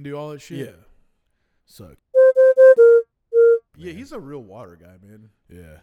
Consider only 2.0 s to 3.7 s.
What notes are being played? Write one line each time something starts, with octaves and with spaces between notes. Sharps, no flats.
C5
C5
C5
A#4
A#4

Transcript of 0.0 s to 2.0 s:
do all that shit. Yeah. Suck.